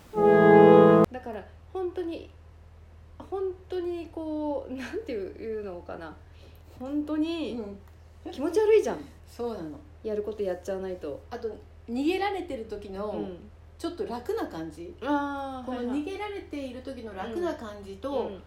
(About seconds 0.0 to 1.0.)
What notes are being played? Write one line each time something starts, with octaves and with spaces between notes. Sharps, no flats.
A2 E3 G#3 G#4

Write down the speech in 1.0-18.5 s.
だから本当に本当にこう なんていうのかな。本当にうん、気持ち悪いじゃん。そうなの。やることやっちゃわないと、あと逃げられてる時のうん、ちょっと楽な感じ。ああこの逃げている時の楽な感じと、うん。